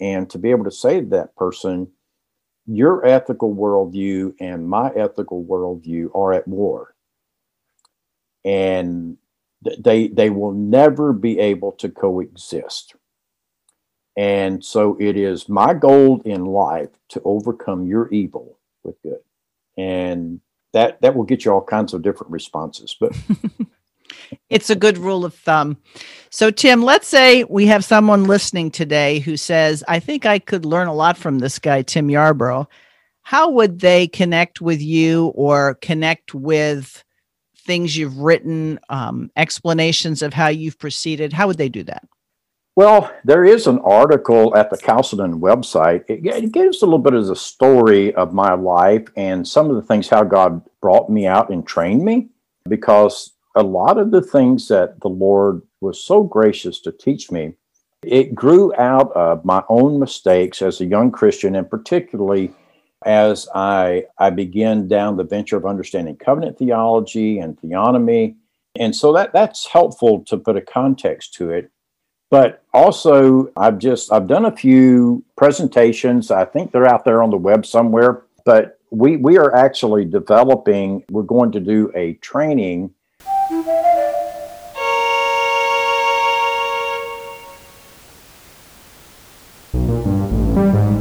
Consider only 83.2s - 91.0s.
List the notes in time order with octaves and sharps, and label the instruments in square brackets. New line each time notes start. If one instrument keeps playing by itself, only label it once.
[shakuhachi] G5
E4
E5
F5
D5
[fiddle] A#4 C#5
[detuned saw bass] B1
A#2
G2
A1
G3
G#2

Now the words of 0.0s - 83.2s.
And to be able to say to that person, your ethical worldview and my ethical worldview are at war. And they they will never be able to coexist. And so it is my goal in life to overcome your evil with good. And that that will get you all kinds of different responses but it's a good rule of thumb. So tim let's say we have someone listening today who says i think i could learn a lot from this guy tim yarbrough. How would they connect with you or connect with things you've written um, explanations of how you've proceeded? How would they do that well, there is an article at the Chalcedon website. It, it, gives a little bit of the story of my life and some of the things how God brought me out and trained me, because a lot of the things that the Lord was so gracious to teach me, it grew out of my own mistakes as a young Christian, and particularly as I, I began down the venture of understanding covenant theology and theonomy. And so that, that's helpful to put a context to it but also i've just i've done a few presentations. I think they're out there on the web somewhere but we we are actually developing we're going to do a training